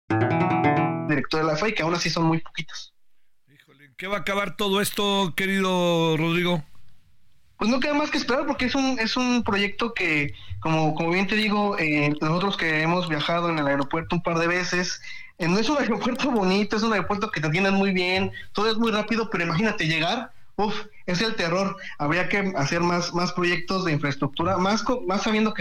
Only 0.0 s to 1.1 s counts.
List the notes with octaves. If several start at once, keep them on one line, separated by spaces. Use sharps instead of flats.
A2
B2
E3
F#3
E3
D3
E3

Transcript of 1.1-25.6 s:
director de la y que aún así son muy poquitos. Híjole, ¿qué va a acabar todo esto, querido Rodrigo? Pues no queda más que esperar porque es un es un proyecto que como como bien te digo eh, nosotros que hemos viajado en el aeropuerto un par de veces eh, no es un aeropuerto bonito es un aeropuerto que te atienden muy bien todo es muy rápido pero imagínate llegar Uf, es el terror. Habría que hacer más, más proyectos de infraestructura, más, más sabiendo que